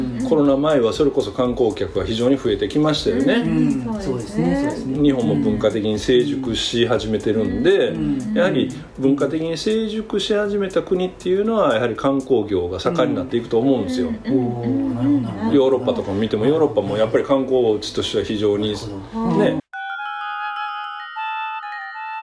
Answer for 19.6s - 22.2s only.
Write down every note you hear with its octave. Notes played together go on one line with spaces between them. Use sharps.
G5 F#6
F6
G#5
E6
D#6
D#6
E6
D#6
E6
A#6
A5
G#5 A6
A#6
G5 A6
A5